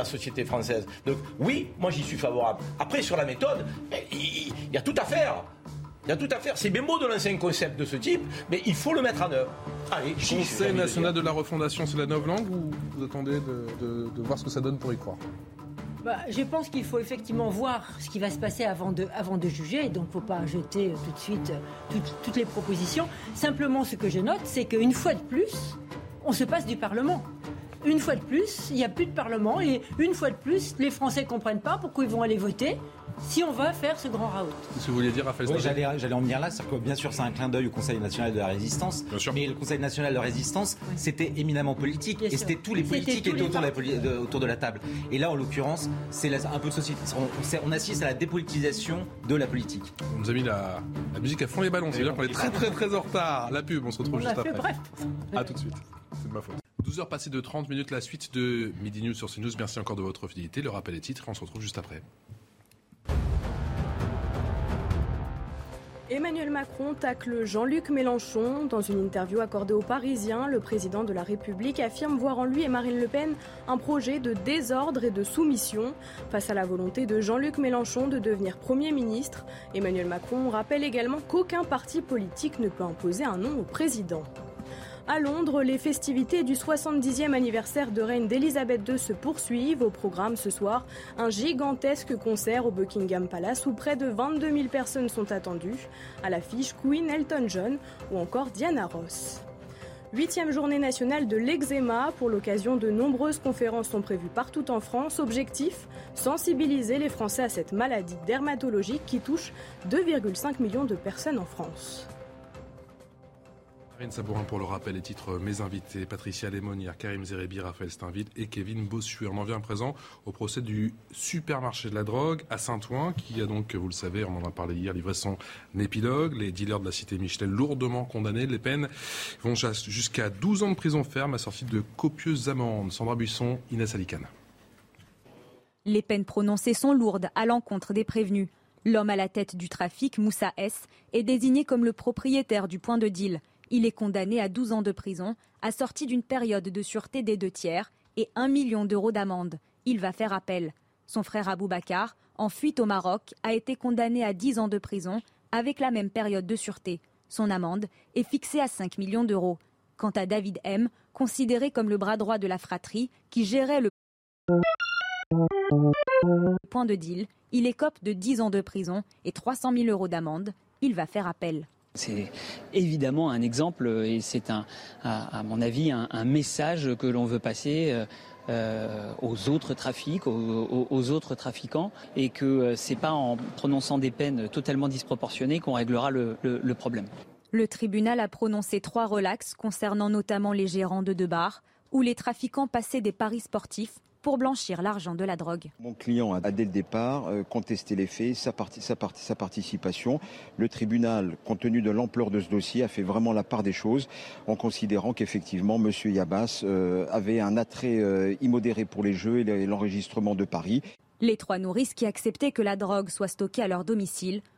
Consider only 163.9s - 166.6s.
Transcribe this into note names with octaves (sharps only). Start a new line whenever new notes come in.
F3
E5
F6
F#5
E3
G4
D3
D5
C5
F3
F#3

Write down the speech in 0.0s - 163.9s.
société française. Donc oui, moi j'y suis favorable. Après, sur la méthode, eh, il y a tout à faire. Il y a tout à faire. C'est bien beau de lancer un concept de ce type, mais il faut le mettre en œuvre. Allez, Conseil national de la refondation, c'est la nouvelle langue ou vous attendez de, de voir ce que ça donne pour y croire bah, je pense qu'il faut effectivement voir ce qui va se passer avant de, avant de juger. Donc, il ne faut pas jeter tout de suite euh, toutes, les propositions. Simplement, ce que je note, c'est qu'une fois de plus, on se passe du Parlement une fois de plus, il n'y a plus de Parlement et une fois de plus, les Français ne comprennent pas pourquoi ils vont aller voter si on va faire ce grand raout. Ce que vous vouliez dire, Raphaël oui, J'allais en venir là, c'est que bien sûr c'est un clin d'œil au Conseil national de la résistance, mais le Conseil national de la résistance, c'était éminemment politique, et c'était tous les politiques qui étaient autour, de la, table. Et là, en l'occurrence, c'est un peu de société. On, assiste à la dépolitisation de la politique. On nous a mis la, musique à fond les ballons, c'est-à-dire qu'on est très très très en retard. La pub, on se retrouve juste après. Bref. A tout de suite, c'est de ma faute. 12h passées de 30 minutes, la suite de Midi News sur CNews. Merci encore de votre fidélité. Le rappel des titres, on se retrouve juste après. Emmanuel Macron tacle Jean-Luc Mélenchon. Dans une interview accordée aux Parisiens, le président de la République affirme voir en lui et Marine Le Pen un projet de désordre et de soumission. Face à la volonté de Jean-Luc Mélenchon de devenir Premier ministre, Emmanuel Macron rappelle également qu'aucun parti politique ne peut imposer un nom au président. À Londres, les festivités du 70e anniversaire de reine d'Elisabeth II se poursuivent. Au programme ce soir, un gigantesque concert au Buckingham Palace où près de 22 000 personnes sont attendues. À l'affiche, Queen, Elton John ou encore Diana Ross. Huitième journée nationale de l'eczéma. Pour l'occasion, de nombreuses conférences sont prévues partout en France. Objectif sensibiliser les Français à cette maladie dermatologique qui touche 2,5 millions de personnes en France. Marine Sabourin pour le rappel, les titres Mes invités, Patricia Lémonière, Karim Zerebi, Raphaël Steinville et Kevin Bossuet. On en vient présent au procès du supermarché de la drogue à Saint-Ouen, qui a donc, vous le savez, on en a parlé hier, livré son épilogue. Les dealers de la cité Michelin lourdement condamnés. Les peines vont jusqu'à 12 ans de prison ferme, assorties de copieuses amendes. Sandra Buisson, Inès Alicane. Les peines prononcées sont lourdes à l'encontre des prévenus. L'homme à la tête du trafic, Moussa S, est désigné comme le propriétaire du point de deal. Il est condamné à 12 ans de prison, assorti d'une période de sûreté des deux tiers et 1 million d'euros d'amende. Il va faire appel. Son frère Aboubacar, en fuite au Maroc, a été condamné à 10 ans de prison avec la même période de sûreté. Son amende est fixée à 5 millions d'euros. Quant à David M, considéré comme le bras droit de la fratrie qui gérait le